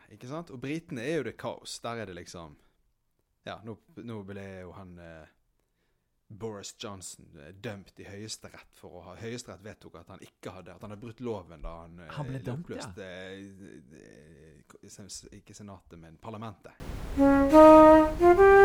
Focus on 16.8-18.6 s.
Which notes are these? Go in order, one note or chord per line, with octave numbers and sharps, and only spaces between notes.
C#4
D#4
F4
G4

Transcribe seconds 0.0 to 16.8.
Ikke sant? Og britene er jo det kaos. Der er det liksom Ja, nå, nå ble jo han eh, Boris Johnson eh, dømt i Høyesterett for å ha Høyesterett vedtok at han ikke hadde At han hadde brutt loven da han, eh, Han ble dømt, ja. oppløste eh, eh, Ikke Senatet, men parlamentet.